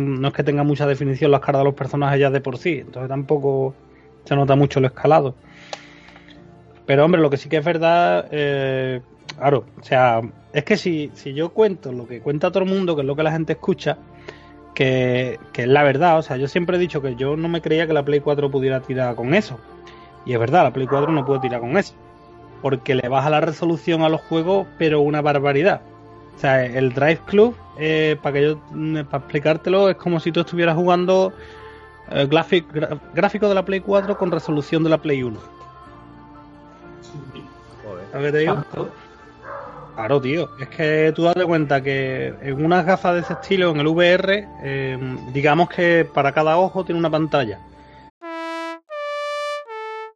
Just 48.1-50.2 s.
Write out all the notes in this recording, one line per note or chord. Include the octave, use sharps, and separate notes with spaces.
E4
D5
A4